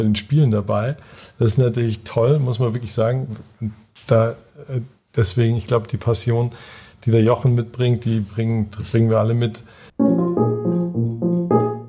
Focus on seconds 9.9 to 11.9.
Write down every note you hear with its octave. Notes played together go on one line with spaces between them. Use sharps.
C#4
F3
F4
A#2 G#4
F3
A#2
F3
A#2 G#4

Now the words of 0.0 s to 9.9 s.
den Spielen dabei, das ist natürlich toll, muss man wirklich sagen. Da, äh, deswegen, ich glaube, die Passion, die der Jochen mitbringt, die bringen, bringen wir alle mit.